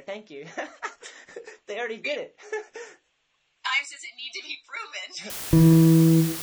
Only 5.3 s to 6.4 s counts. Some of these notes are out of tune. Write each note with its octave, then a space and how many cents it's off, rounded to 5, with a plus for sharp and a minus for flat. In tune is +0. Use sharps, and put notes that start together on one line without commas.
E3 -20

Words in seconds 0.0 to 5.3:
Thank you. they already did it. times does it need to be proven?